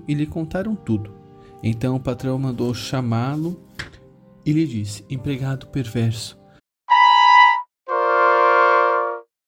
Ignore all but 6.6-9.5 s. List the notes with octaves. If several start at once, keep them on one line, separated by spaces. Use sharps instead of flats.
G#5 A#5 B5
F4 A#4 C5 D5 C#6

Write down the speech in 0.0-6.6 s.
e lhe contaram tudo. Então o patrão mandou chamá-lo e lhe disse: Empregado perverso,